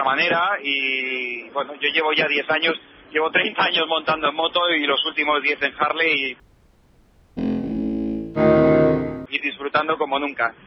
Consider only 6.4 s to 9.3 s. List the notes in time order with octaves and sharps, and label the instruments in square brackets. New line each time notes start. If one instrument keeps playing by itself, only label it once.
[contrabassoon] F1
A1
[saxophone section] D2 A2 D#3
[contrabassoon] C3